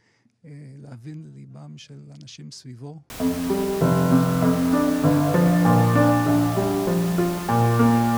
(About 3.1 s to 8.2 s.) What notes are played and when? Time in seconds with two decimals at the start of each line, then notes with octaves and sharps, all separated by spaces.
3.20 F2
3.50 G3
3.81 F1
4.12 C3
4.42 F2
4.73 D4
5.04 G1
5.34 F3
5.65 A#2
5.95 D4
6.26 A#1
6.57 G3
6.87 F3
7.18 F4
7.49 A#2
7.79 A#3